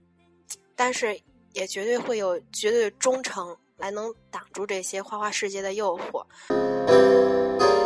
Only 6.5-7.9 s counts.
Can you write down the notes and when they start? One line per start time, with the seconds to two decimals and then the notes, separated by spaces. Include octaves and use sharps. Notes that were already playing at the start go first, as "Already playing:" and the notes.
Already playing: C#3 F3 G#3 C4
6.88 G2 E3 G3 C4 G4
7.59 G3 A#3 C#4 F4 G#4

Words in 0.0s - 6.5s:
但是也绝对会有绝对的忠诚来能挡住这些花花世界的诱惑。